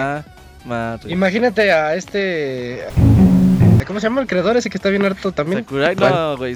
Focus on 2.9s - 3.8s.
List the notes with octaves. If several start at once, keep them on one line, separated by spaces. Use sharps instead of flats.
A#1 E2 A2 C#4
C3 F3 F#3 C4
F#2 A2 F3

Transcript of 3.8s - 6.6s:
¿Cómo se llama el creador ese que está bien harto también? Sakurai, no, güey.